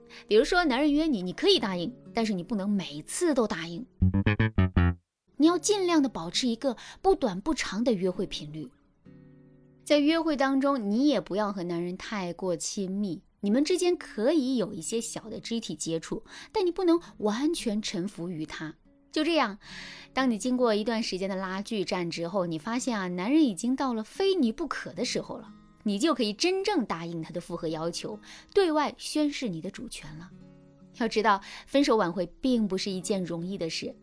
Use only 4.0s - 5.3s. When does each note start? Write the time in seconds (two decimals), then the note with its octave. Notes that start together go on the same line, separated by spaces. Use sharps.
4.02 F#2
4.14 G2
4.26 G#2
4.39 A2
4.58 F#2
4.77 F2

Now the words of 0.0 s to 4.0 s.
比如说，男人约你，你可以答应，但是你不能每次都答应。